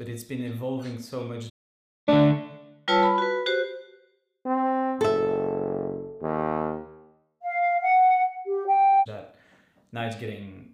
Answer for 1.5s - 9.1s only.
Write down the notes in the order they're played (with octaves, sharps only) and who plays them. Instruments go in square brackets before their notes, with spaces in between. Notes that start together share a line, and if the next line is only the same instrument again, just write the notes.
[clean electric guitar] D3 A3 [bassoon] D4
[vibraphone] G3 F4 B4 C#5 A5 E6
B5
F#4 B4
F#4 G4 C5
[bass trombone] C4
[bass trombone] F#1 [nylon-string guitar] A4 E5
[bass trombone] D#2
[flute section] F5
F#5
G4
G5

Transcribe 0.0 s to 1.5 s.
but it's been evolving so much